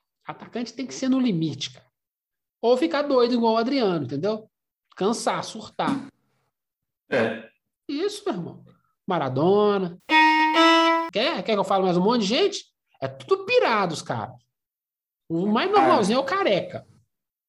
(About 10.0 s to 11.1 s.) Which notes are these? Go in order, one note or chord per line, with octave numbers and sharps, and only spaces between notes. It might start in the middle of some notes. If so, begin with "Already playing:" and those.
D#4
E4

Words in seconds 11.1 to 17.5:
Quer? Quer que eu fale mais um monte de gente? É tudo pirado, os caras. O mais normalzinho é o careca.